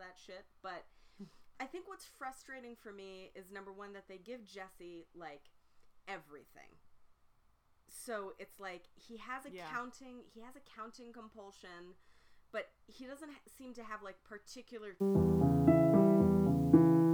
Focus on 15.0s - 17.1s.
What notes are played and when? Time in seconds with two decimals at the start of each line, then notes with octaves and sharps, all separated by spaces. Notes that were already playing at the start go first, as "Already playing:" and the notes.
Already playing: G3
15.15 E2
15.41 C#3
15.67 E3 E5
15.93 G3
16.20 E2
16.46 C#3
16.73 E3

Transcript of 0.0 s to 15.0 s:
that shit. But I think what's frustrating for me is number one that they give Jesse like everything. So it's like he has a Yeah. counting he has a counting compulsion, but he doesn't seem to have like particular